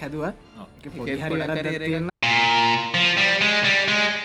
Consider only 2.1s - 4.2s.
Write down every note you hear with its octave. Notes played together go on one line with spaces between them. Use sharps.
A#2
F3
G3
G#3
G3
G#3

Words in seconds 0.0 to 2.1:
හැදුව පොඩි හරි පොඩක් වැරද්දක් හරි තියෙන්න